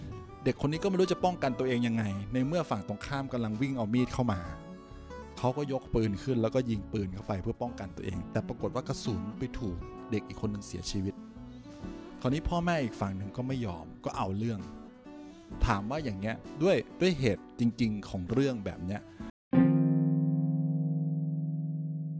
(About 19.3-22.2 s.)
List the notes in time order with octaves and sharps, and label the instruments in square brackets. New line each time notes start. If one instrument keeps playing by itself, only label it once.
[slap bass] D#3 F3 C4